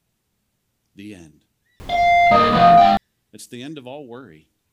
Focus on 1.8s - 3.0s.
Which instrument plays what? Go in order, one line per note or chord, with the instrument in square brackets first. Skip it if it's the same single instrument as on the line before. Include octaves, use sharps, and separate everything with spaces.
[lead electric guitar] F5
[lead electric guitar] G2 A#3 [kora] D#4
[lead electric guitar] F3 A3 [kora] B3 [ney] F5
[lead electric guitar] G#3 G5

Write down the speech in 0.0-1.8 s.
The end.